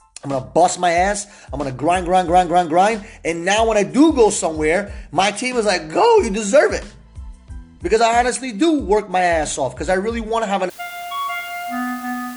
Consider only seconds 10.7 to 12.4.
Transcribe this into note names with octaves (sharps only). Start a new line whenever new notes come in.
F5
C#6
F5
B3
B3